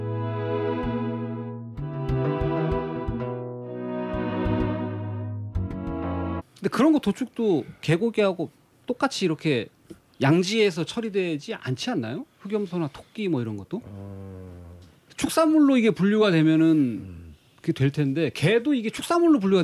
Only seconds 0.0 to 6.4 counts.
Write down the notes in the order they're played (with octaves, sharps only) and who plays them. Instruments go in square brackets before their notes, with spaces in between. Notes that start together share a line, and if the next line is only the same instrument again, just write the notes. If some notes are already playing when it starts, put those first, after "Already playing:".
Already playing: [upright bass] A2 [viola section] B3 E4 G#4 B4
[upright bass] A#2
[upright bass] D3 [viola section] B3 E4 G4 B4
[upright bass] C#3
C3
D3
D3
D#3
D#3
B2
A#2
B2
[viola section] F#3 B3 D#4
[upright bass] A#2
G#2
G#2
G#2
[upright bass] F#2 [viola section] A#3 C#4 E4
[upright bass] F#2
E2
F2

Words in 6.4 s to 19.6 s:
근데 그런 거 도축도 개고기하고 똑같이 이렇게 양지에서 처리되지 않지 않나요? 흑염소나 토끼 뭐 이런 것도 어, 축산물로 이게 분류가 되면은 그게 될 텐데 개도 이게 축산물로 분류가